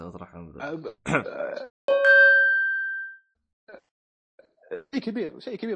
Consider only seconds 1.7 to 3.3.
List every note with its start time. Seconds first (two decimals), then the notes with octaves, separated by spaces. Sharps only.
1.88 C#5
2.05 G6